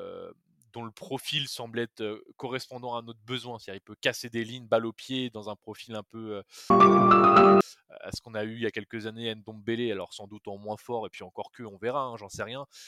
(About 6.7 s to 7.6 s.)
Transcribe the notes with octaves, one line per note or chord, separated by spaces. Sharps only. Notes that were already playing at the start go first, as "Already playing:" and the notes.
Already playing: A#2 G3 A#3 C#6
D6
A#2
E6
D#6
G3 A#3 E6